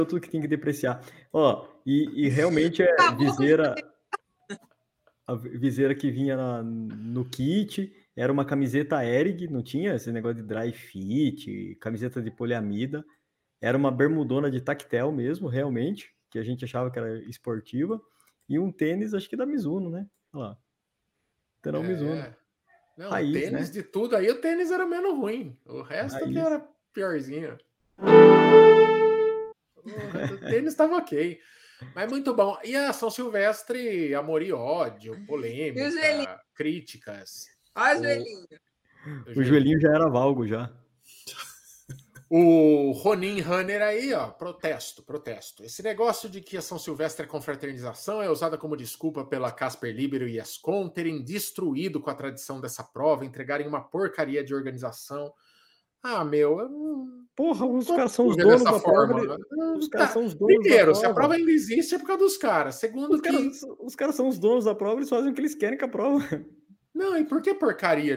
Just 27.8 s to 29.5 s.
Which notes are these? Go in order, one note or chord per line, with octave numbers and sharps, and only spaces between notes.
E3 G3 B3 D4 A4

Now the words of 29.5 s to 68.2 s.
O tênis estava ok. Mas muito bom. E a São Silvestre, amor e ódio, polêmica, críticas. Olha o joelhinho. O joelhinho já era valgo já. O Ronin Runner aí, ó, protesto, protesto. Esse negócio de que a São Silvestre é confraternização é usada como desculpa pela Casper Libero e Escon terem destruído com a tradição dessa prova, entregarem uma porcaria de organização. Ah, meu, eu não... Porra, os caras são os donos da forma, prova. Né? Os caras são os donos Primeiro, da prova. se a prova ainda existe é por causa dos caras. Segundo, os, que... caras, os caras são os donos da prova, eles fazem o que eles querem com a prova. Não, e por que porcaria